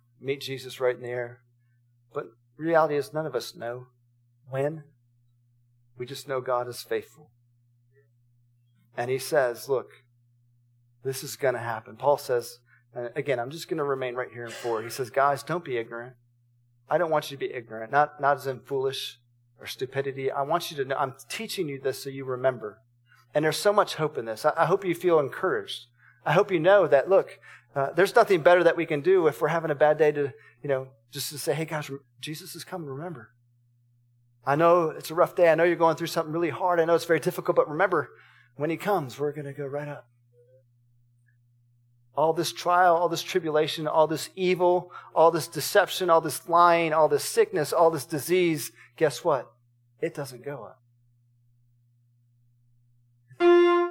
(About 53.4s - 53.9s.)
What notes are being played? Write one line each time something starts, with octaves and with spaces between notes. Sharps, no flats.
F4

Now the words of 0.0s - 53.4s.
meet Jesus right in the air. But reality is none of us know when. We just know God is faithful. And he says, look, this is going to happen. Paul says, and again, I'm just going to remain right here in four. He says, guys, don't be ignorant. I don't want you to be ignorant, not, not as in foolish or stupidity. I want you to know, I'm teaching you this so you remember. And there's so much hope in this. I, I hope you feel encouraged. I hope you know that, look, uh, there's nothing better that we can do if we're having a bad day to, you know, just to say, hey, guys, Jesus is coming, remember. I know it's a rough day. I know you're going through something really hard. I know it's very difficult, but remember, when he comes, we're going to go right up. All this trial, all this tribulation, all this evil, all this deception, all this lying, all this sickness, all this disease, guess what? It doesn't go up. It